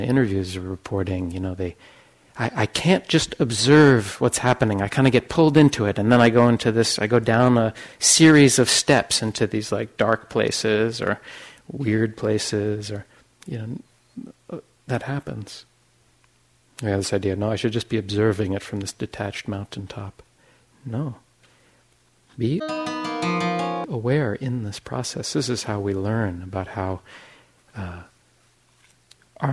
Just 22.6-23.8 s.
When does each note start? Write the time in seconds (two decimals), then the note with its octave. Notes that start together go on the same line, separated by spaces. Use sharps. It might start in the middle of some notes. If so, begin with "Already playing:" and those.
Already playing: D#4
22.69 B3
22.86 B3
23.04 A#3
23.22 F3
23.40 F3
23.59 C#4